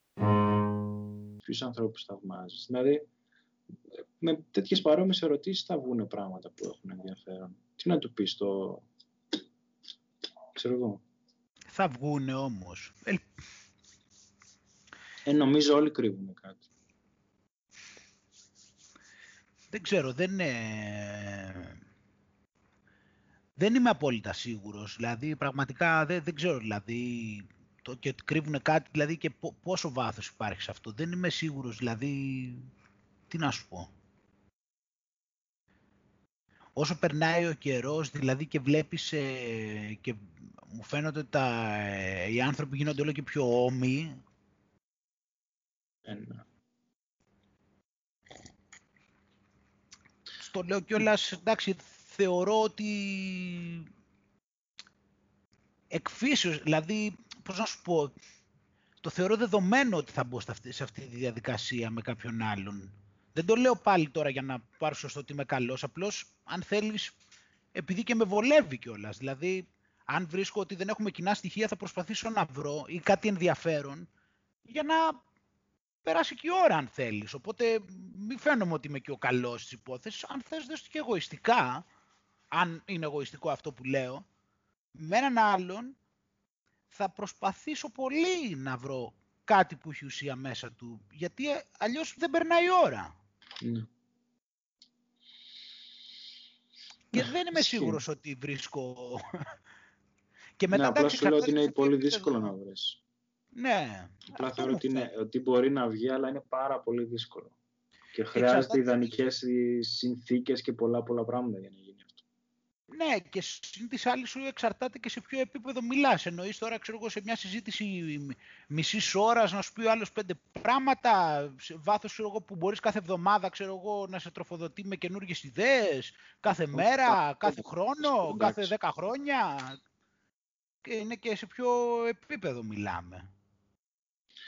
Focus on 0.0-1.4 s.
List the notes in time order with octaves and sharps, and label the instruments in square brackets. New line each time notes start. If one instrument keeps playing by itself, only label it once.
[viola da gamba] G#2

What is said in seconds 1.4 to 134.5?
Ποιους ανθρώπους θαυμάζεις. Δηλαδή, με τέτοιες παρόμοιες ερωτήσεις θα βγουν πράγματα που έχουν ενδιαφέρον. Τι να του πεις το. ξέρω εγώ. Θα βγουν όμως. Ε, ε, νομίζω όλοι κρύβουν κάτι. Δεν ξέρω, δεν είναι... Δεν είμαι απόλυτα σίγουρος. Δηλαδή, πραγματικά δεν, δεν ξέρω, δηλαδή, το, και κρύβουν κάτι, δηλαδή, και πόσο βάθος υπάρχει σε αυτό. Δεν είμαι σίγουρος, δηλαδή, τι να σου πω όσο περνάει ο καιρός, δηλαδή και βλέπεις ε, και μου φαίνεται ότι τα, ε, οι άνθρωποι γίνονται όλο και πιο όμοιοι. Ένα. Στο λέω κιόλας, εντάξει, θεωρώ ότι εκφύσεως, δηλαδή, πώς να σου πω, το θεωρώ δεδομένο ότι θα μπω σε αυτή τη διαδικασία με κάποιον άλλον. Δεν το λέω πάλι τώρα για να πάρω σωστό ότι είμαι καλός, απλώς αν θέλεις, επειδή και με βολεύει κιόλας. Δηλαδή, αν βρίσκω ότι δεν έχουμε κοινά στοιχεία, θα προσπαθήσω να βρω ή κάτι ενδιαφέρον για να περάσει και η ώρα αν θέλεις. Οπότε μην φαίνομαι ότι είμαι και ο καλός της υπόθεσης. Αν θες δες και εγωιστικά, αν είναι εγωιστικό αυτό που λέω, με έναν άλλον θα προσπαθήσω πολύ να βρω κάτι που έχει ουσία μέσα του, γιατί αλλιώς δεν περνάει η ώρα. Ναι. Και δεν είμαι σίγουρος ότι βρίσκω. και μετά, ναι, απλά σου λέω ότι είναι πολύ δύσκολο να βρεις. Ναι. Απλά θεωρώ ότι, ότι μπορεί να βγει, αλλά είναι πάρα πολύ δύσκολο. Και χρειάζεται ιδανικές συνθήκες και πολλά πολλά πράγματα για να γίνει αυτό. Ναι, και συν της άλλης σου εξαρτάται και σε ποιο επίπεδο μιλάς. Εννοείς τώρα, ξέρω εγώ, σε μια συζήτηση μισής ώρας να σου πει ο άλλος πέντε πράγματα, σε βάθος που μπορείς κάθε εβδομάδα ξέρω εγώ, να σε τροφοδοτεί με καινούργιες ιδέες, κάθε μέρα, κάθε χρόνο, κάθε δέκα χρόνια. Και είναι και σε ποιο επίπεδο μιλάμε.